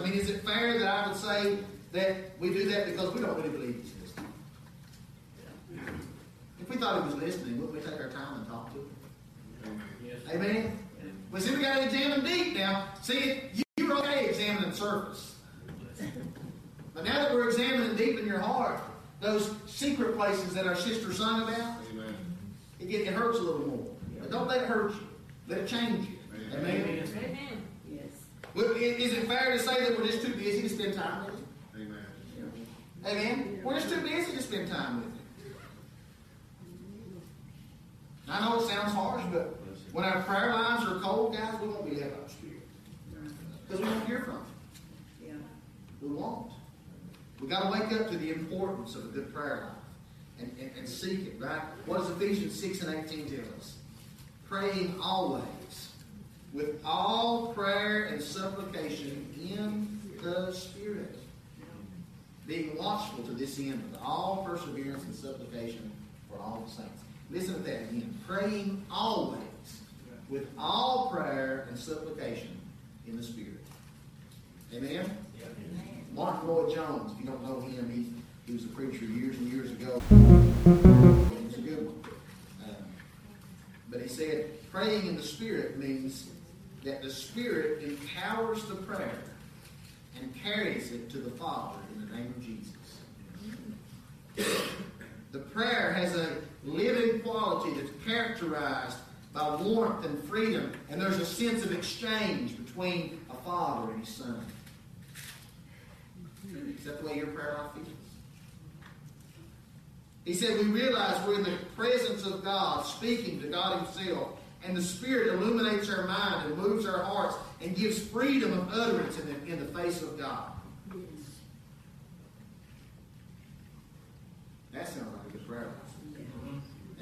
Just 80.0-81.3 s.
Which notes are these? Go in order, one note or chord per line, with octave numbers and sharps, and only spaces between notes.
B1 A#2 G#3
F3
F3
C#2 B2 F#3
F3